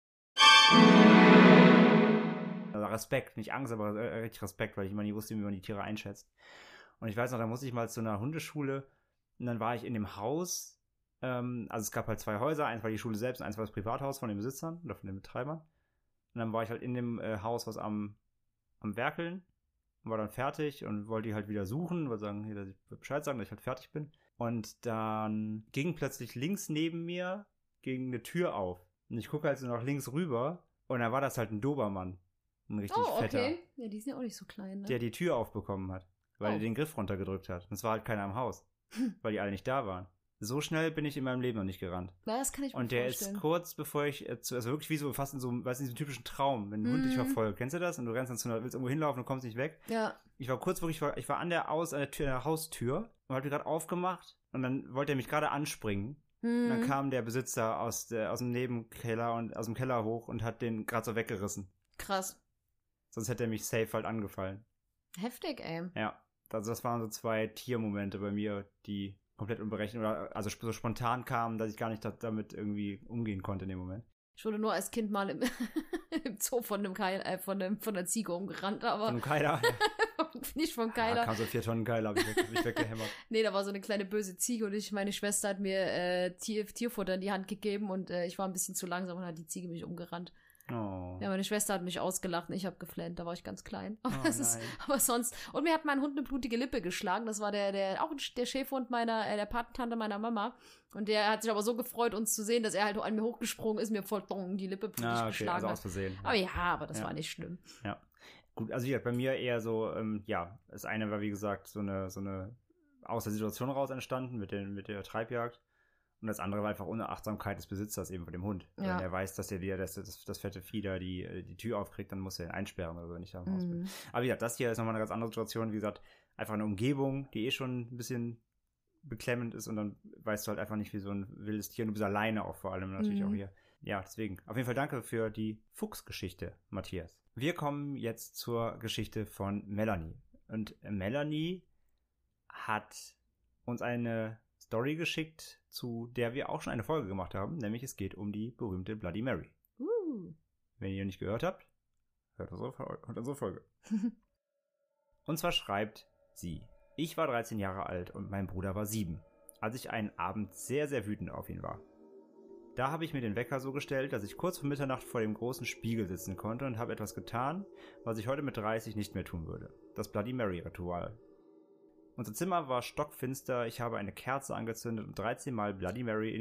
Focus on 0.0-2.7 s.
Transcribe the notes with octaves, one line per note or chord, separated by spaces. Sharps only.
A5 C#6 D6 G6 G#6
E3 F#3 G#3 A3 B3 D#4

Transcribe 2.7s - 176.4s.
Also Respekt, nicht Angst, aber äh, richtig Respekt, weil ich immer nie wusste, wie man die Tiere einschätzt. Und ich weiß noch, da musste ich mal zu einer Hundeschule und dann war ich in dem Haus. Ähm, also es gab halt zwei Häuser. Eins war die Schule selbst, eins war das Privathaus von den Besitzern oder von den Betreibern. Und dann war ich halt in dem äh, Haus, was am, am Werkeln war dann fertig und wollte die halt wieder suchen, wollte sagen, hier, dass ich Bescheid sagen, dass ich halt fertig bin. Und dann ging plötzlich links neben mir ging eine Tür auf. Und ich gucke halt so nach links rüber und da war das halt ein Dobermann. Ein richtig Oh, fetter, okay. Ja, die sind ja auch nicht so klein, ne? der die Tür aufbekommen hat, weil Oh. er den Griff runtergedrückt hat. Und es war halt keiner im Haus, weil die alle nicht da waren. So schnell bin ich in meinem Leben noch nicht gerannt. Ja, das kann ich mir Und der ist vorstellen. kurz bevor ich, äh, zu, also wirklich wie so fast in so einem, weißt du, diesem typischen Traum, wenn ein Hund dich Mhm. verfolgt. Kennst du das? Und du rennst dann zu einer, willst irgendwo hinlaufen und kommst nicht weg. ja. Ich war kurz wirklich, ich war, an der Aus, an der Tür, an der Haustür und hab die gerade aufgemacht und dann wollte er mich gerade anspringen. Und dann Hm. kam der Besitzer aus der, aus dem Nebenkeller und aus dem Keller hoch und hat den gerade so weggerissen. Krass. Sonst hätte er mich safe halt angefallen. Heftig, ey. Ja. Also das waren so zwei Tiermomente bei mir, die komplett unberechnet oder also so spontan kamen, dass ich gar nicht da- damit irgendwie umgehen konnte in dem Moment. Ich wurde nur als Kind mal im, im Zoo von einem Keil, äh, von einem, von einer Ziege umgerannt, Von aber einem Keiler. nicht vom Da Keiler. kam so vier Tonnen Keiler, hab ich, hab ich weggehämmert. Nee, da war so eine kleine böse Ziege und ich, meine Schwester hat mir äh, Tier, Tierfutter in die Hand gegeben und äh, ich war ein bisschen zu langsam und hat die Ziege mich umgerannt. Oh. Ja, meine Schwester hat mich ausgelacht und ich habe geflennt, da war ich ganz klein. Aber, Oh, das ist, aber sonst. Und mir hat mein Hund eine blutige Lippe geschlagen. Das war der, der, auch der Schäferhund meiner, äh, der Patentante meiner Mama. Und der hat sich aber so gefreut, uns zu sehen, dass er halt an mir hochgesprungen ist, mir voll dong, die Lippe blutig Ah, okay, geschlagen also aus hat. sehen. Aber ja, aber das Ja. war nicht schlimm. Ja. Gut, also wie gesagt, bei mir eher so, ähm, ja, das eine war wie gesagt so eine, so eine aus der Situation raus entstanden mit, den, mit der Treibjagd. Und das andere war einfach Unachtsamkeit des Besitzers eben von dem Hund. Ja. Wenn er weiß, dass er dir das, das, das fette Vieh da die, die Tür aufkriegt, dann muss er ihn einsperren oder so, wenn ich da im Haus bin. Mhm. Aber wie gesagt, das hier ist nochmal eine ganz andere Situation. Wie gesagt, einfach eine Umgebung, die eh schon ein bisschen beklemmend ist und dann weißt du halt einfach nicht, wie so ein wildes Tier. Und du bist alleine auch vor allem natürlich Mhm. auch hier. Ja, deswegen. Auf jeden Fall danke für die Fuchsgeschichte, Matthias. Wir kommen jetzt zur Geschichte von Melanie. Und Melanie hat uns eine Story geschickt, zu der wir auch schon eine Folge gemacht haben, nämlich es geht um die berühmte Bloody Mary. Uh. Wenn ihr nicht gehört habt, hört unsere, hört unsere Folge. und zwar schreibt sie, ich war 13 Jahre alt und mein Bruder war 7, als ich einen Abend sehr, sehr wütend auf ihn war. Da habe ich mir den Wecker so gestellt, dass ich kurz vor Mitternacht vor dem großen Spiegel sitzen konnte und habe etwas getan, was ich heute mit 30 nicht mehr tun würde. Das Bloody Mary Ritual. Unser Zimmer war stockfinster, ich habe eine Kerze angezündet und 13 Mal Bloody Mary in